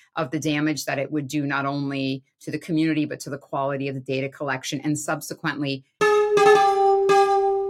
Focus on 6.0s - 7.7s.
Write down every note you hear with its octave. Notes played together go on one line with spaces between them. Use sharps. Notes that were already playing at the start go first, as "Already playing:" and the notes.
G#4
G4
G#4
G4
G4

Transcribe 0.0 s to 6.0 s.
of the damage that it would do not only to the community but to the quality of the data collection and subsequently